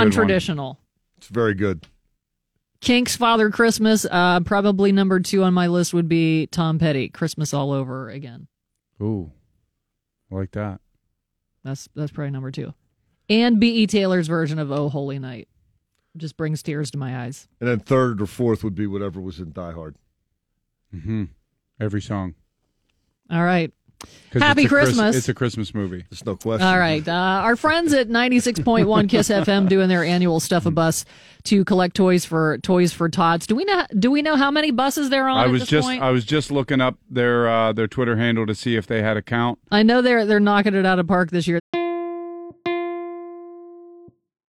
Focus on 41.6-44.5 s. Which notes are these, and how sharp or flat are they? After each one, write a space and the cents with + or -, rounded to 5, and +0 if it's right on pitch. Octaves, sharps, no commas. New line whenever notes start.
F4 -25
F4 -15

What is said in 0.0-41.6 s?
Non-traditional. It's very good. Kinks Father Christmas. Uh, probably number two on my list would be Tom Petty. Christmas all over again. Ooh, I like that. That's that's probably number two. And B.E. Taylor's version of Oh Holy Night just brings tears to my eyes. And then third or fourth would be whatever was in Die Hard. Mm-hmm. Every song. All right. Happy it's a Chris- Christmas. it's a Christmas movie. There's no question. All right. Uh, our friends at 96.1 Kiss FM doing their annual Stuff a Bus to collect toys for Toys for Tots. Do we know do we know how many buses they're on I at was this just point? I was just looking up their uh, their Twitter handle to see if they had a count. I know they're they're knocking it out of park this year.